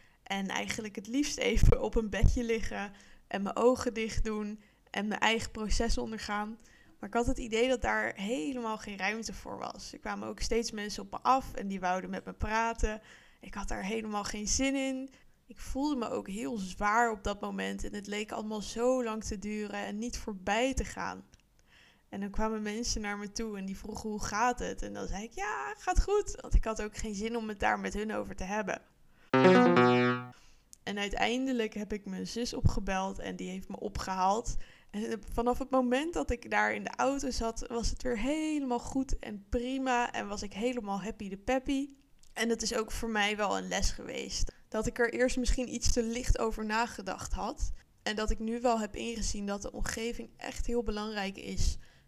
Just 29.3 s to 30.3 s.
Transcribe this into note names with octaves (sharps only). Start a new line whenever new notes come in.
C3
F#3
B3
F3
B2